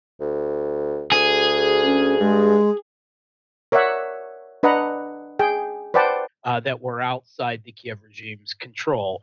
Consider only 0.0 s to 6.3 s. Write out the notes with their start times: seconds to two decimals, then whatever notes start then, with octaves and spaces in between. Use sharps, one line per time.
0.20 D2
1.12 D2 G#4
1.84 C#4
2.20 G2 G#3
3.72 A#4 C#5 D5 E5 F#5
4.63 D4 B4 D#5 F#5 A#5
5.39 G#4 G5
5.94 B4 C5 D5 F#5 G5 A5